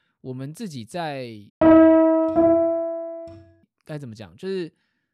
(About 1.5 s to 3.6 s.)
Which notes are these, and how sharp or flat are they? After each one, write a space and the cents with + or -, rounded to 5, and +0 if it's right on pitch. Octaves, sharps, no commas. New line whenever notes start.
E4 -40
E4 +15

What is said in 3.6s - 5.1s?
该怎么讲？就是